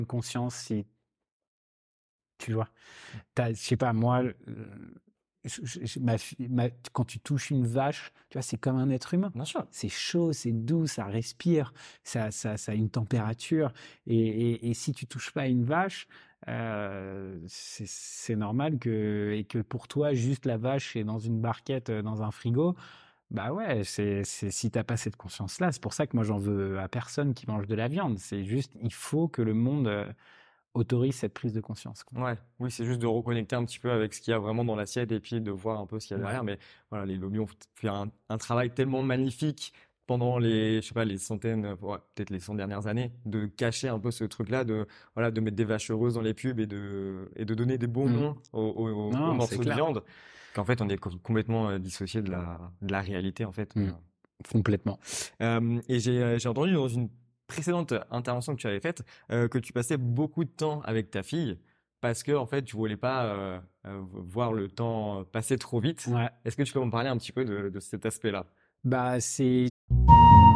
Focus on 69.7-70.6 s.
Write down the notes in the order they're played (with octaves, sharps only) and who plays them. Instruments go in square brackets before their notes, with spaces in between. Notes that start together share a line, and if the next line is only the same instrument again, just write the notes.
[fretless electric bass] B1
[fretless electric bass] A1 D#2 [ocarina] A#5
[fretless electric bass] F2 A2 C#3